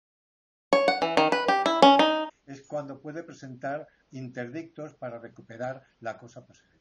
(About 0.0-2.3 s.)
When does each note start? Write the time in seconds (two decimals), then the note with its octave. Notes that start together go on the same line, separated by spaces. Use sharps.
0.73 C#5
0.88 F#5
1.02 E3
1.17 D#3
1.32 B4
1.48 G4
1.66 E4
1.82 C#4
1.99 D#4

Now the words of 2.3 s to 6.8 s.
es cuando puede presentar interdictos para recuperar la cosa poseída.